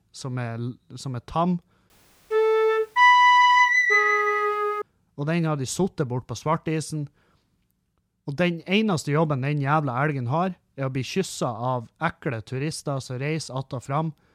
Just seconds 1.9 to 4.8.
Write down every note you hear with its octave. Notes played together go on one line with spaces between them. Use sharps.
A4
B5 B6
G#4